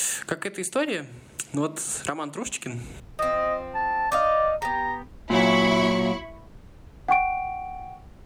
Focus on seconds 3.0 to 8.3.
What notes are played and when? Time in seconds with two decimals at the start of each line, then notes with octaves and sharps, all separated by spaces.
3.19 F3 C4 D#5
3.75 A5
4.12 D#4 D5 D#5 F5
4.62 B3 G4 A#5
5.30 A#2 F#3 E4 B5 C#6
7.08 F#5 G5 C#6 D7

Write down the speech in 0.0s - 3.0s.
как эта история? Ну вот Роман Трушечкин,